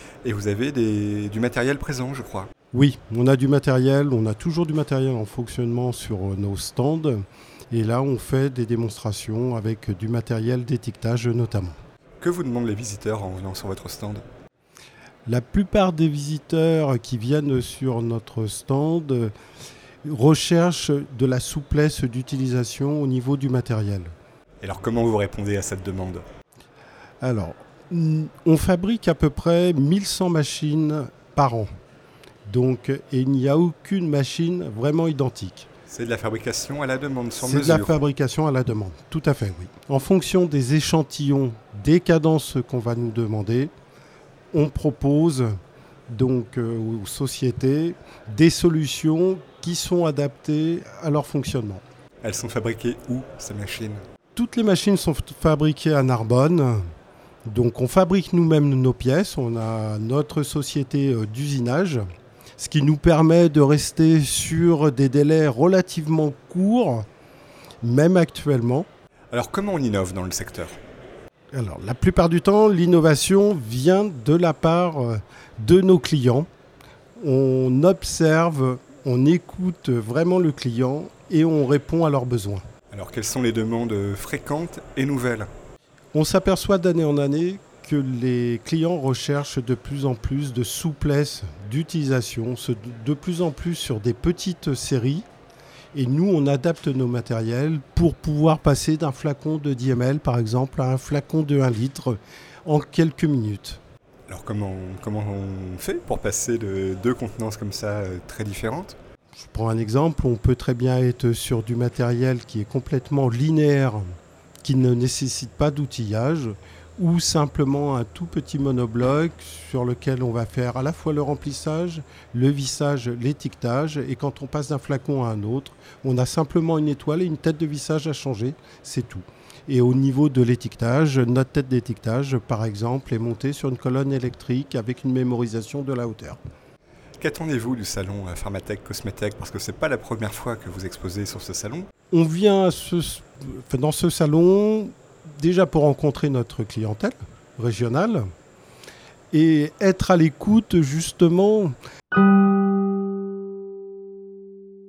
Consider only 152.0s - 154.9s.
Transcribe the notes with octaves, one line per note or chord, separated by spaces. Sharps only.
G3 D#6 F#6